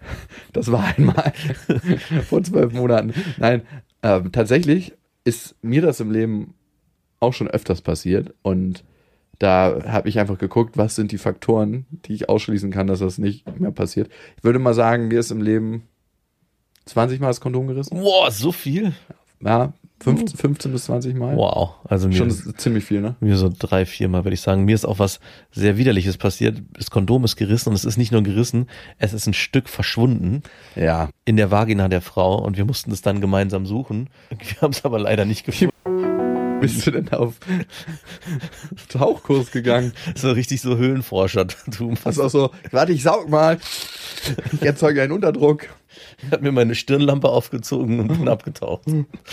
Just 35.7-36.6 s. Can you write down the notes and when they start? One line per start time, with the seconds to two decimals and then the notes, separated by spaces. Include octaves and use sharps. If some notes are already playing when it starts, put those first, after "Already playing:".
35.86 F#3
36.03 E4
36.19 B3
36.36 B3